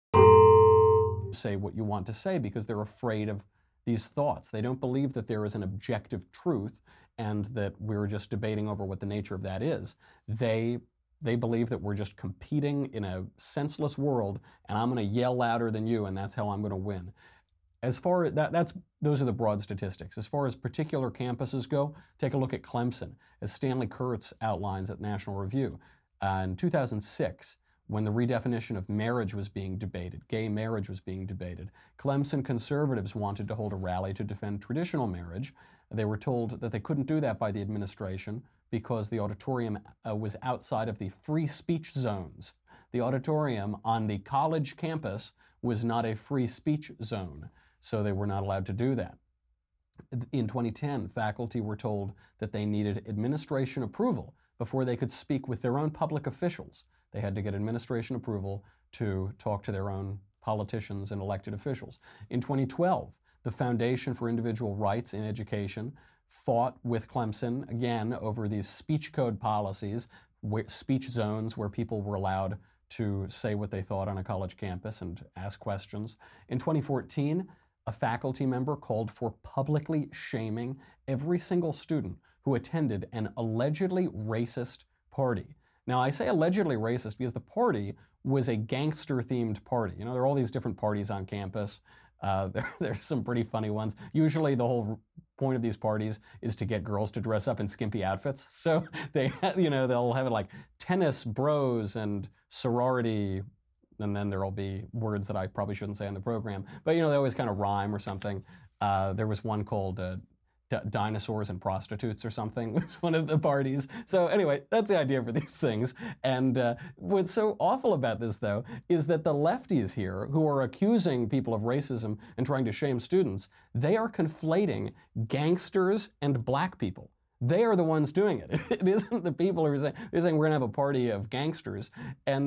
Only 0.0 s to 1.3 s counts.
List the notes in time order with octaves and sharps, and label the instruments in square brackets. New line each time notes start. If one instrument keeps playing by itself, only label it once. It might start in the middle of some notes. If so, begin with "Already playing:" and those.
[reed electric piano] F#2 A2 G4 [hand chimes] A4 A#5 C6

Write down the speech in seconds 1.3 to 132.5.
say what you want to say because they're afraid of these thoughts. They don't believe that there is an objective truth and that we're just debating over what the nature of that is. They they believe that we're just competing in a senseless world and I'm going to yell louder than you and that's how I'm going to win. As far as that, that's those are the broad statistics. As far as particular campuses go, take a look at Clemson, as Stanley Kurtz outlines at National Review. Uh, in 2006, when the redefinition of marriage was being debated, gay marriage was being debated, Clemson conservatives wanted to hold a rally to defend traditional marriage. They were told that they couldn't do that by the administration because the auditorium uh, was outside of the free speech zones. The auditorium on the college campus was not a free speech zone so they were not allowed to do that. In 2010, faculty were told that they needed administration approval before they could speak with their own public officials. They had to get administration approval to talk to their own politicians and elected officials. In 2012, the Foundation for Individual Rights in Education fought with Clemson again over these speech code policies, speech zones where people were allowed to say what they thought on a college campus and ask questions. In 2014, a faculty member called for publicly shaming every single student who attended an allegedly racist party. Now, I say allegedly racist because the party was a gangster themed party. You know, there are all these different parties on campus. Uh, there, there's some pretty funny ones. Usually, the whole point of these parties is to get girls to dress up in skimpy outfits. So they, you know, they'll have it like tennis bros and sorority and then there'll be words that I probably shouldn't say on the program. But you know, they always kind of rhyme or something. Uh, there was one called uh, D- dinosaurs and prostitutes or something was one of the parties. So anyway, that's the idea for these things. And uh, what's so awful about this, though, is that the lefties here, who are accusing people of racism and trying to shame students, they are conflating gangsters and black people. They are the ones doing it. It isn't the people who are saying, they're saying we're going to have a party of gangsters, and